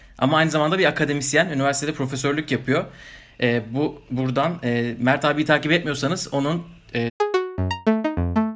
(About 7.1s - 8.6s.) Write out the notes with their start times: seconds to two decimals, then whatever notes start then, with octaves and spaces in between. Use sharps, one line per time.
7.20 G#4
7.34 F#4
7.58 F#2
7.71 A#5
7.87 A3
8.04 D#4
8.17 F2
8.36 A3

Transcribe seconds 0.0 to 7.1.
Ama aynı zamanda bir akademisyen, üniversitede profesörlük yapıyor. E, bu buradan e, Mert abiyi takip etmiyorsanız onun e,